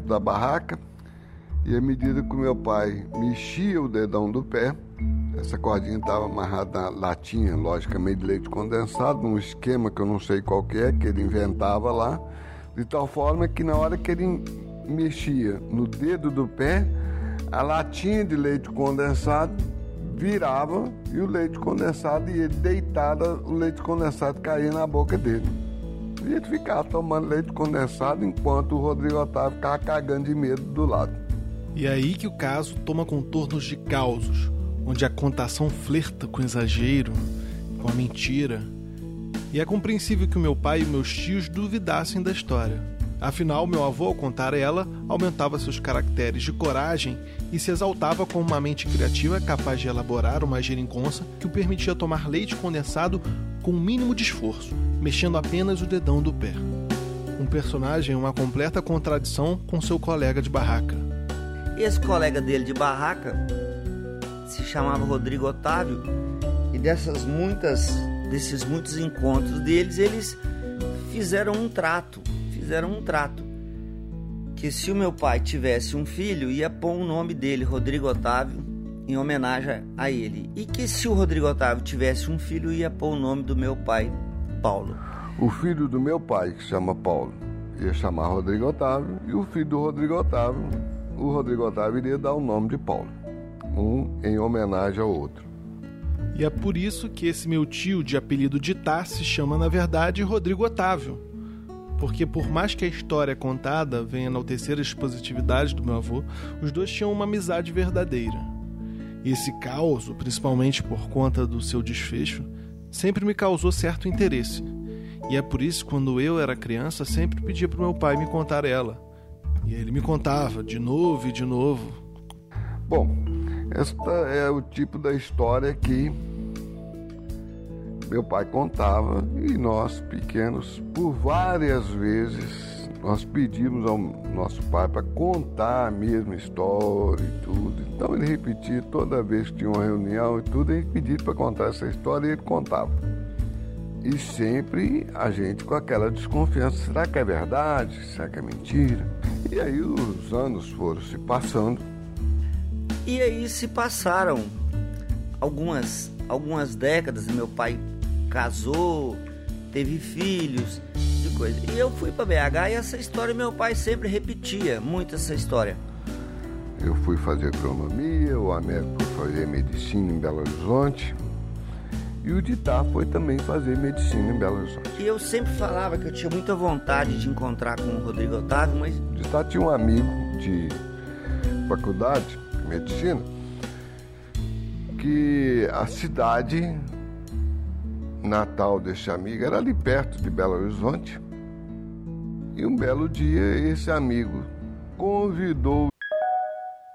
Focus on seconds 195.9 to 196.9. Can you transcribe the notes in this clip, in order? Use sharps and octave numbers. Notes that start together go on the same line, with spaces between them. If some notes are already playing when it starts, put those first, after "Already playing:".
G#6
D#5
F#5